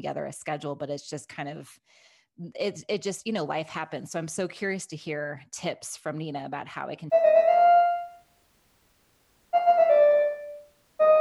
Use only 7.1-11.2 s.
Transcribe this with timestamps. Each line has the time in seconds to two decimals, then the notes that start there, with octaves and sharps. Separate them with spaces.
7.11 E5
7.24 D#5
7.35 E5
7.47 F5
9.53 F5
9.66 F5
9.78 E5
9.89 D5
10.99 D#5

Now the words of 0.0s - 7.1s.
together a schedule, but it's just kind of it, it just you know life happens so i'm so curious to hear tips from nina about how i can